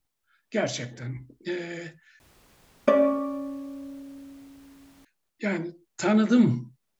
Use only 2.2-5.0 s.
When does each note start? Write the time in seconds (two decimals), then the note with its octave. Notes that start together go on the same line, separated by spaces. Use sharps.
2.87 C#4 D5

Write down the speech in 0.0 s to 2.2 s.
Gerçekten. Ee,